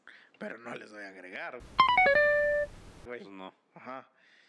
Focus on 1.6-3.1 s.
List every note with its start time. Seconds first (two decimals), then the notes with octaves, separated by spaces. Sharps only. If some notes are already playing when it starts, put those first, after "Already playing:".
1.80 C6
1.89 B5
1.97 F#5
2.06 C#5
2.15 D5